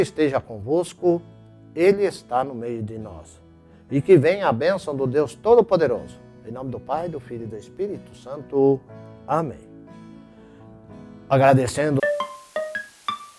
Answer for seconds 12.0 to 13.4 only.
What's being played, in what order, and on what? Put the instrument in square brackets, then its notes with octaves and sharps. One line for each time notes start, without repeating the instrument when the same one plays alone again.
[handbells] D5
C6
D#5
G#6
D6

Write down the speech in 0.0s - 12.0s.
esteja convosco, Ele está no meio de nós e que venha a bênção do Deus Todo-Poderoso. Em nome do Pai, do Filho e do Espírito Santo. Amém. Agradecendo